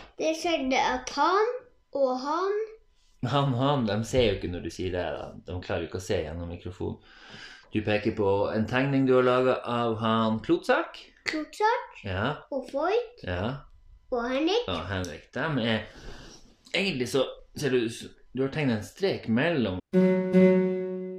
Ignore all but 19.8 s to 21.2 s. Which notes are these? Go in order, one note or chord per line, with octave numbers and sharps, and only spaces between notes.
F#3
F#3